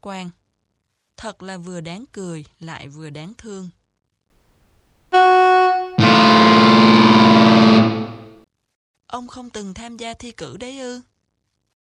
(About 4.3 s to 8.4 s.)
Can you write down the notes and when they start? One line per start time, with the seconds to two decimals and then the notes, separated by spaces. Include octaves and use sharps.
5.14 F#4
6.00 A2 F4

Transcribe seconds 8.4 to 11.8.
Ông không từng tham gia thi cử đấy ư?